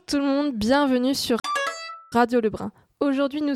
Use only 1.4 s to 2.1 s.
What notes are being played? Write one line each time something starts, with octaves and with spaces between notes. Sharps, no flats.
D6
C#5
E5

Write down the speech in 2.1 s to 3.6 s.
Radio Lebrun. Aujourd'hui, nous